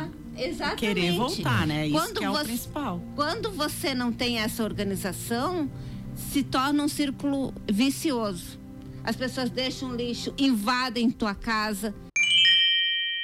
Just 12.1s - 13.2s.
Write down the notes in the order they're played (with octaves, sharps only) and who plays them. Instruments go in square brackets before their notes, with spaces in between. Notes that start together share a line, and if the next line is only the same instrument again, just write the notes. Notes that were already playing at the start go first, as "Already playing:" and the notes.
[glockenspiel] D7
F#7
G7
E7
A#6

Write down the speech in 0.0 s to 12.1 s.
voltar. Exatamente. Querer voltar, né? Isso quando é você, o principal. Quando você não tem essa organização, se torna um círculo vicioso. As pessoas deixam lixo, invadem tua casa.